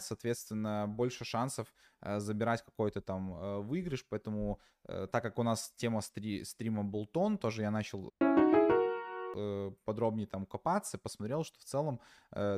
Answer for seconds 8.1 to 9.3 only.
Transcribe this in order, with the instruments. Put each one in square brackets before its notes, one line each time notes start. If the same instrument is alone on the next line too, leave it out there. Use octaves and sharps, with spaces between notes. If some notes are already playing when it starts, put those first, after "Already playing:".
[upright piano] C#4 E4
D#4 F#4
E4 G#4
F#4 A#4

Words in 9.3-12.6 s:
э, подробнее там копаться, посмотрел, что в целом э,